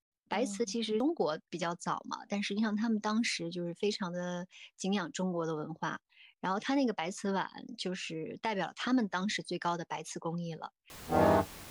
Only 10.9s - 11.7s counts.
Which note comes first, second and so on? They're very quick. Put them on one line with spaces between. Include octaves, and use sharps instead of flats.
E2 D#3 G2 E3